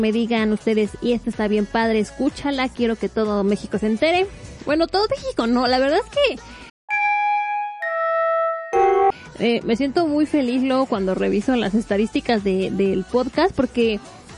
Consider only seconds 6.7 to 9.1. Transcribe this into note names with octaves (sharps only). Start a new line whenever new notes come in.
G#5 D7
E5 A#6
F#4 G4 A#4 G5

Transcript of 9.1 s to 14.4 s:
eh, me siento muy feliz luego cuando reviso las estadísticas de, del podcast, porque